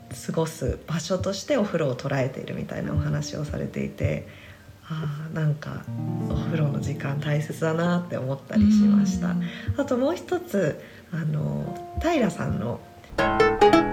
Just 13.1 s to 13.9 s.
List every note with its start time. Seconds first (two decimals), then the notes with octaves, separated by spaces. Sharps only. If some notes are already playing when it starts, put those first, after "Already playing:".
13.18 A2 G#3 C#5
13.40 A4
13.61 G#3 G#4
13.65 B2
13.73 E4